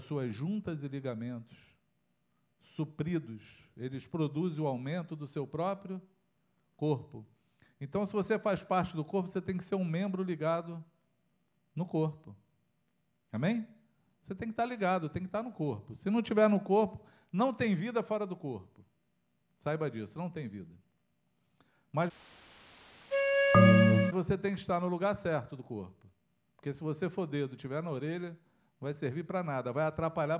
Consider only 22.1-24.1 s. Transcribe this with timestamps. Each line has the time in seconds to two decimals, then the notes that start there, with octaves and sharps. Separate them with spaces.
23.11 C#5
23.55 A2 F#3